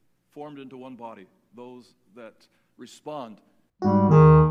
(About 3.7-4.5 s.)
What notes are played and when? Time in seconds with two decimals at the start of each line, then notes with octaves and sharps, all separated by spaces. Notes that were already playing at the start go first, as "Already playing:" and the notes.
3.82 G#2 G3 F#4
4.09 D#2 D#3 G#4